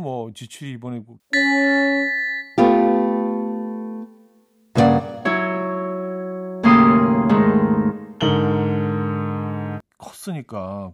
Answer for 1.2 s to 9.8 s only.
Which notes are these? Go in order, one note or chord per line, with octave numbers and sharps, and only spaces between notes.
C#4 A6 B6
A3 B3 F4 G4
G2 C#3 A#3 D4 D5 F#5
F#3 E4 C#5
D#2 A2 C#3 A#3 C6 D#6
G#2 D#3 A3
G#2 D3 A#4 F#7 G7